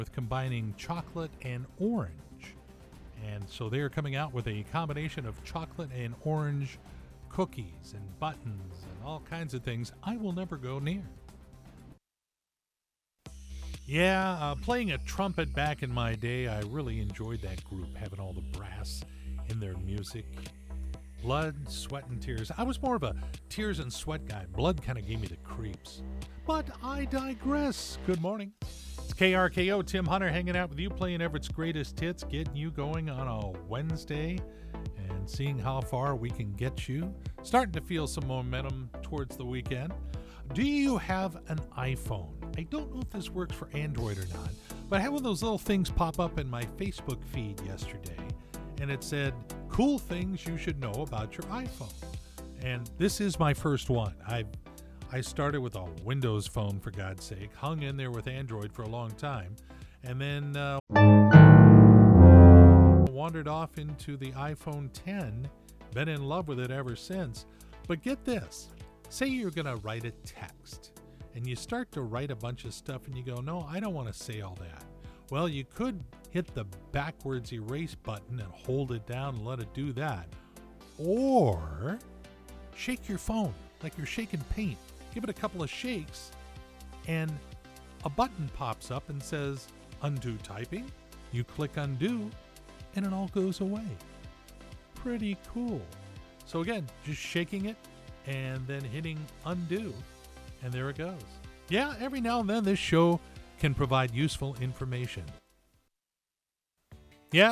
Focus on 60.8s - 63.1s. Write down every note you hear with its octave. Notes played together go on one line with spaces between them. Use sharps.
G#2 D5 A5
B1 A2 D#3 F#6
F2